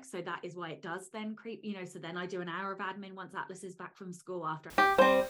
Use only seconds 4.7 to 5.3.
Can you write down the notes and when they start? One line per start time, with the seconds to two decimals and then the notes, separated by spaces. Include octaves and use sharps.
4.78 G4
4.98 G3 C4 C5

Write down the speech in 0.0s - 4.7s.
So that is why it does then creep, you know. So then I do an hour of admin once Atlas is back from school after